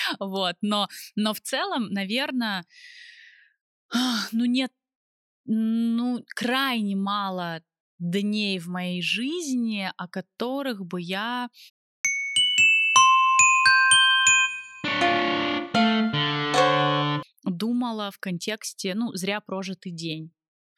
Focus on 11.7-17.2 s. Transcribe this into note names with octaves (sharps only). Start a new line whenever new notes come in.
C#7
F#7
E7
C6
D#7
G6
G7
D#7
D4 C#5
F4
A3 F5
D3
C5 C#5 F#5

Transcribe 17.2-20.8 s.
думала в контексте, ну, зря прожитый день.